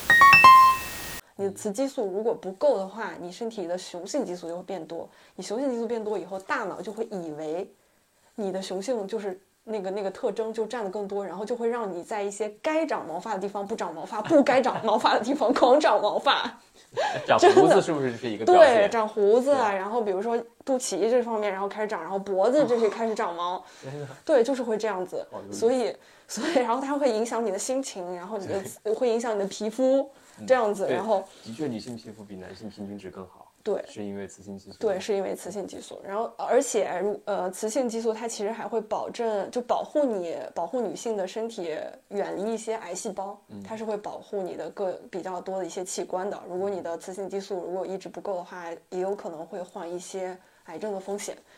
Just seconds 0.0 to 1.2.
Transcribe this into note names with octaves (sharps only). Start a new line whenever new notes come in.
A#6
C#6
E7
C6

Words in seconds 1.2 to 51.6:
你的雌激素如果不够的话，你身体的雄性激素就会变多。你雄性激素变多以后，大脑就会以为你的雄性就是那个那个特征就占的更多，然后就会让你在一些该长毛发的地方不长毛发，不该长毛发的地方狂长毛发。长胡子是不是是一个对，长胡子啊，然后比如说肚脐这方面，然后开始长，然后脖子这些开始长毛，对，就是会这样子所以，所以，然后它会影响你的心情，然后你的会影响你的皮肤，这样子，然后的确，女性皮肤比男性平均值更好，对。是因为雌性激素。对，是因为雌性激素，然后而且如呃，雌性激素它其实还会保证，就保护你，保护女性的身体远离一些癌细胞，它是会保护你的各比较多的一些器官的。如果你的雌性激素如果一直不够的话，也有可能会患一些癌症的风险，